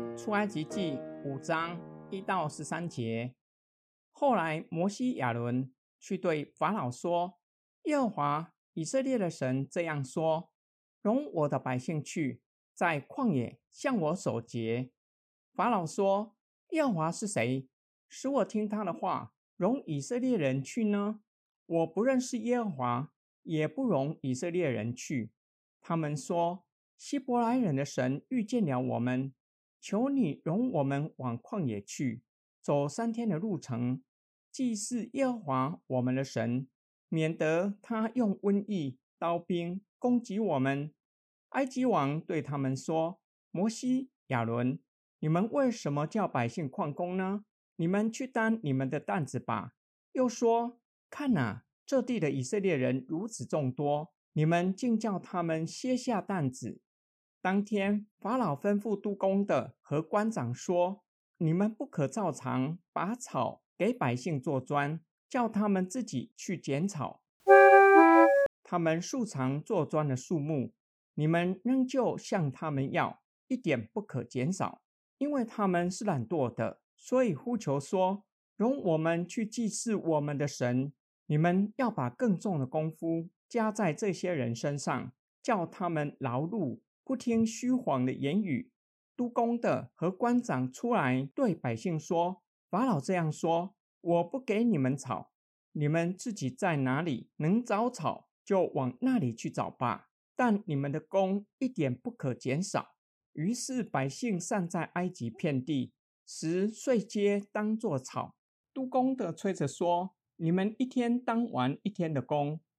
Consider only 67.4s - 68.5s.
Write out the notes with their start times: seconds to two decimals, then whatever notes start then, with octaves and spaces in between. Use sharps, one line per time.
67.47 G4 C#5 G5
67.71 G4
67.93 E4
68.17 C#5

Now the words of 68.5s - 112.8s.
他们素常做砖的数目，你们仍旧向他们要，一点不可减少，因为他们是懒惰的，所以呼求说：容我们去祭祀我们的神。你们要把更重的功夫加在这些人身上。”叫他们劳碌，不听虚谎的言语。督工的和官长出来对百姓说：“法老这样说，我不给你们草，你们自己在哪里能找草，就往那里去找吧。但你们的工一点不可减少。”于是百姓散在埃及遍地，拾碎皆当作草。督工的催着说：“你们一天当完一天的工，